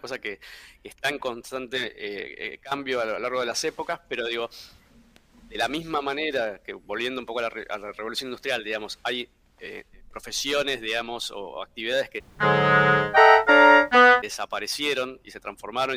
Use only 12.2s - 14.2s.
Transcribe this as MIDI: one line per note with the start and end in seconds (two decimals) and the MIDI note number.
12.40 13.06 44
12.40 13.06 50
12.40 13.06 54
12.40 13.06 56
13.14 13.36 69
13.14 13.36 75
13.14 13.36 76
13.14 13.36 78
13.14 13.36 79
13.14 13.36 82
13.47 13.79 62
13.47 13.79 69
13.47 13.79 73
13.47 13.79 77
13.47 13.79 82
13.92 14.13 59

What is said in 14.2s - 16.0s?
desaparecieron y se transformaron